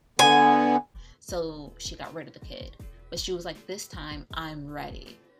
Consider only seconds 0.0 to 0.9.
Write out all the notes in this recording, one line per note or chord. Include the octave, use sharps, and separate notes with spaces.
D3 B3 G#5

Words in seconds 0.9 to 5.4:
So she got rid of the kid. But she was like, This time I'm ready.